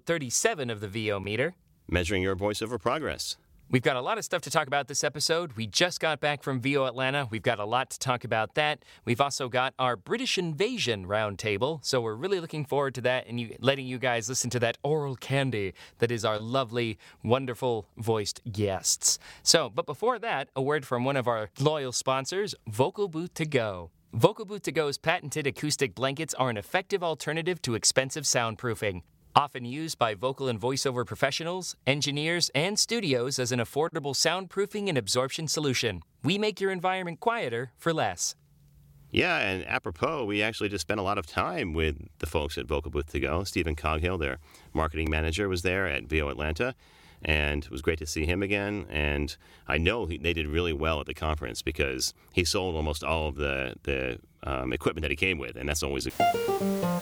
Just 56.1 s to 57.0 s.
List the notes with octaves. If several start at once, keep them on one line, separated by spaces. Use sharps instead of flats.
F5
A#4
G4
G3
F3